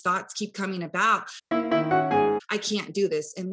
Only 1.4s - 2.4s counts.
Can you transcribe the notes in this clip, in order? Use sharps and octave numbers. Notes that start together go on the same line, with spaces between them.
A#3 E4 E5
D#3 E4 E5
C#4 F#4 F#5
G#2 G#4 G#5